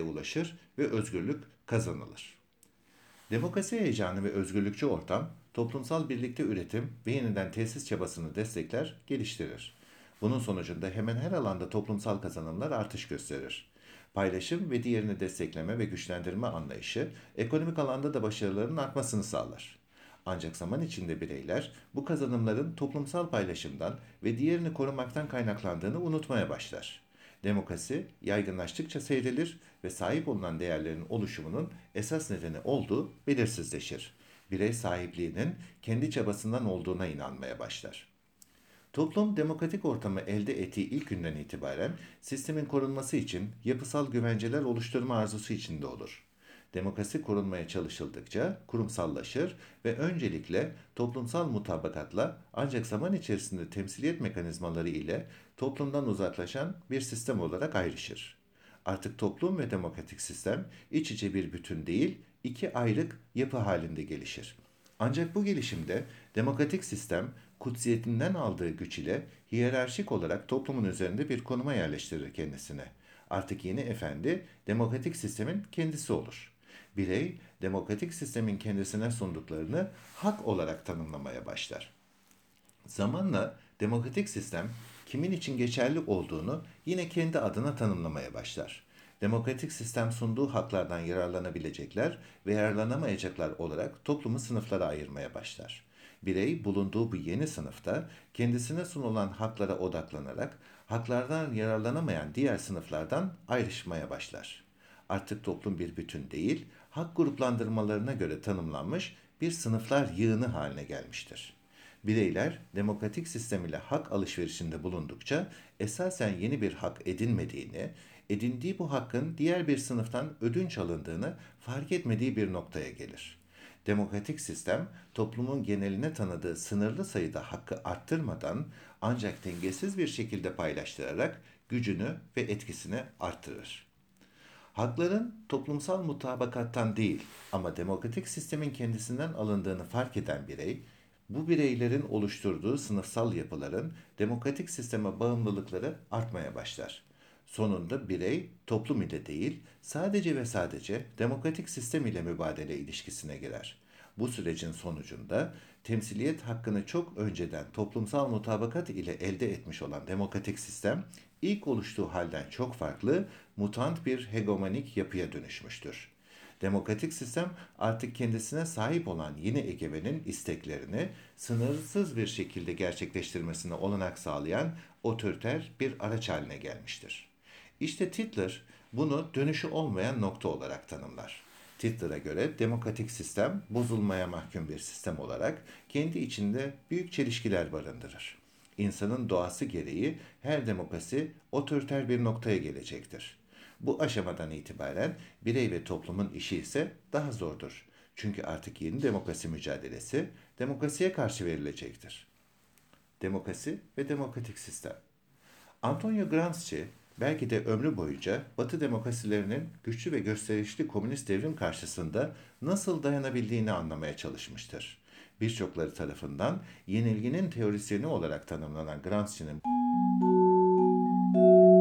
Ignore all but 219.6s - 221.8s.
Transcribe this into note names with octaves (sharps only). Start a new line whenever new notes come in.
B3 G#5
F#3
F#4 A5
F#3
B3 G#5
F#3
F#4 E5
F#3